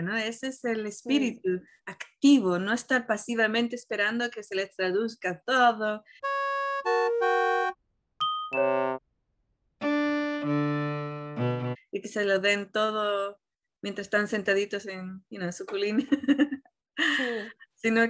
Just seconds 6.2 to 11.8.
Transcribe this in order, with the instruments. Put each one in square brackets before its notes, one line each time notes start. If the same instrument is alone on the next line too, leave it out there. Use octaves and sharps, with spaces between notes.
[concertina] C#5
[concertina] F#4 A5 [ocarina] A#4
[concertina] F#4 G5
[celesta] D#6 G7
[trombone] C3 [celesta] C#5 E7
[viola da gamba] D4
D3
B2